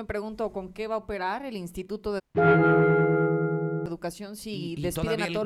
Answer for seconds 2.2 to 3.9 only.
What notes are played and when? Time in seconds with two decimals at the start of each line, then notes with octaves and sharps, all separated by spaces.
2.35 D#3 E3 G#4 F5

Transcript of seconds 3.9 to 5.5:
Educación si despiden a todos